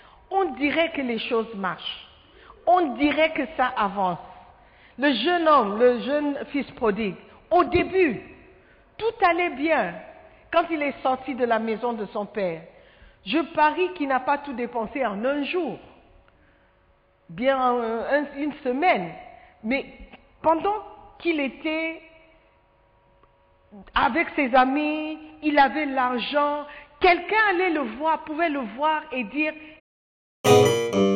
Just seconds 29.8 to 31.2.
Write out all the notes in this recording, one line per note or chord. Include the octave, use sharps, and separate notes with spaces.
G#2 B2 C4 B4 D#5 F#5
A#2 B5
G2